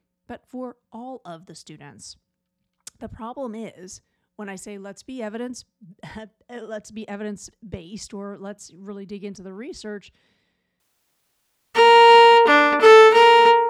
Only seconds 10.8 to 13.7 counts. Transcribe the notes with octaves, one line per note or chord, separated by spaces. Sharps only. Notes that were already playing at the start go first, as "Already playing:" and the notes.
A#4
D4
A4
A#4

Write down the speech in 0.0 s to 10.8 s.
but for all of the students. The problem is when I say let's be evidence let's be evidence based or let's really dig into the research,